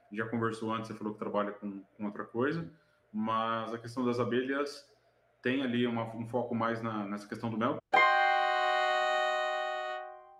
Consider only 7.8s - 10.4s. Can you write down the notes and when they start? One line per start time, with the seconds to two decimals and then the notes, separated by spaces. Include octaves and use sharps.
7.93 F#4 D#5 G5 C6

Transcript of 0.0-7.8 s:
Já conversou antes, você falou que trabalha com, com outra coisa, mas a questão das abelhas tem ali uma, um foco mais na, nessa questão do mel,